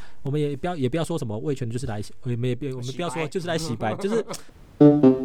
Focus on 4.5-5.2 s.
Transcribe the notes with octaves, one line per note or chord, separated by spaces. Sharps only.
D3
C3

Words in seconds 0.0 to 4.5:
我们也不要也不要说什么魏权就是来，我们也不我们不要说就是来洗白，就是